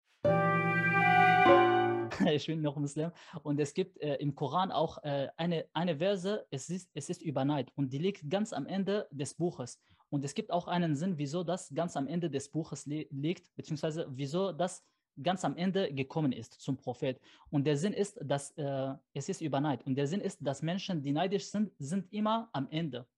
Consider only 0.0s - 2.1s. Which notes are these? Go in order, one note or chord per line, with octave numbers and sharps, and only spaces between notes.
A#2 E3 F3 G4 D5
F#5
A#2 D4 F4 C#5